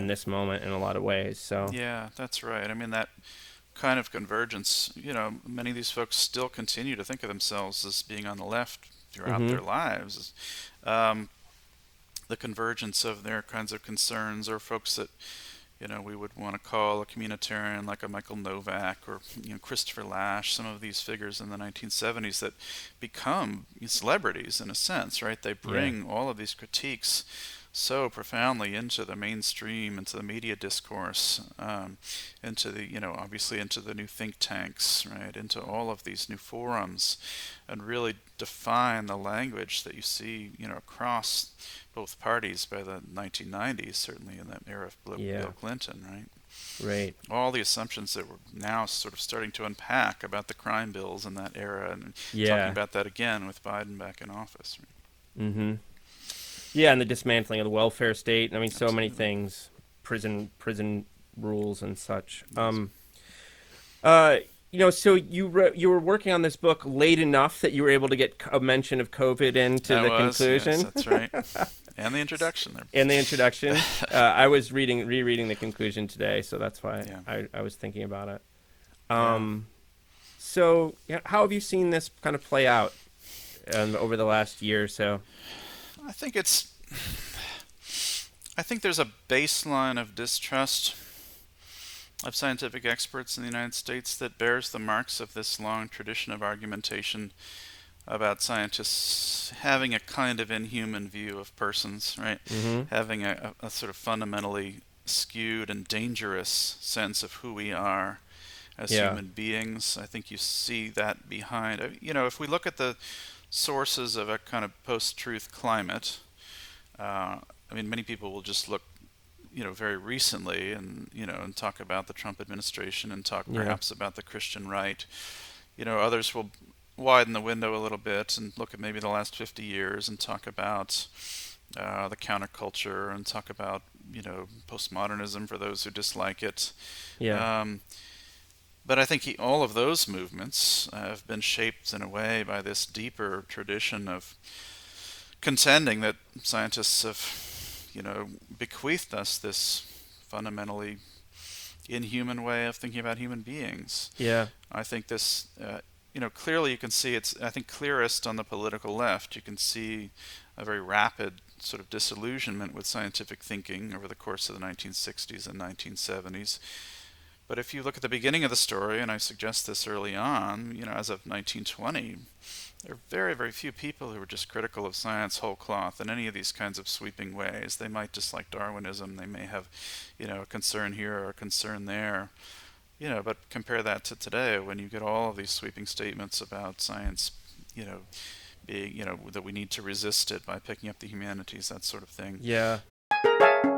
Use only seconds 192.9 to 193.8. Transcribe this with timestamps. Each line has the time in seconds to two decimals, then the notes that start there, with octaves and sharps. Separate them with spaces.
193.11 G#5
193.24 G#4 A#4 A#5
193.40 G#4 C#5 E5 F5 G#5 A5
193.64 C#4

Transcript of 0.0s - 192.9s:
in this moment in a lot of ways. So Yeah, that's right. I mean, that kind of convergence, you know, many of these folks still continue to think of themselves as being on the left throughout Mhm. their lives. Um, the convergence of their kinds of concerns or folks that, you know, we would want to call a communitarian like a Michael Novak or, you know, Christopher Lasch, some of these figures in the 1970s that become celebrities in a sense, right? They bring all of these critiques so profoundly into the mainstream, into the media discourse, um, into the, you know, obviously into the new think tanks, right, into all of these new forums, and really define the language that you see, you know, across both parties by the 1990s, certainly in that era of Bill, Yeah. Bill Clinton, right? right. All the assumptions that we're now sort of starting to unpack about the crime bills in that era, and Yeah. talking about that again with Biden back in office. Right? Mm-hmm. Yeah, and the dismantling of the welfare state. I mean, so many things, prison prison rules and such. Um, uh, you know, so you re- you were working on this book late enough that you were able to get a mention of COVID into I the was, conclusion Yes, that's right. and the introduction there. in the introduction. uh, I was reading rereading the conclusion today, so that's why Yeah. I, I was thinking about it. Um, so yeah, how have you seen this kind of play out um, over the last year or so? I think it's. I think there's a baseline of distrust of scientific experts in the United States that bears the marks of this long tradition of argumentation about scientists having a kind of inhuman view of persons, right? Mm-hmm. Having a, a, sort of fundamentally skewed and dangerous sense of who we are as Yeah. human beings. I think you see that behind. uh, You know, if we look at the sources of a kind of post-truth climate, uh, I mean, many people will just look, you know, very recently and you know, and talk about the Trump administration and talk Yeah. perhaps about the Christian right. You know, others will widen the window a little bit and look at maybe the last 50 years and talk about uh, the counterculture and talk about you know postmodernism for those who dislike it. Yeah. Um, but I think he, all of those movements have been shaped in a way by this deeper tradition of contending that scientists have, you know, bequeathed us this fundamentally inhuman way of thinking about human beings. yeah. I think this uh, you know, clearly you can see it's, I think, clearest on the political left. You can see a very rapid sort of disillusionment with scientific thinking over the course of the 1960s and 1970s. But if you look at the beginning of the story, and I suggest this early on, you know, as of 1920, there are very, very few people who are just critical of science whole cloth in any of these kinds of sweeping ways. They might dislike Darwinism. They may have, you know, a concern here or a concern there. You know, but compare that to today when you get all of these sweeping statements about science, you know, being, you know, that we need to resist it by picking up the humanities, that sort of thing. Yeah.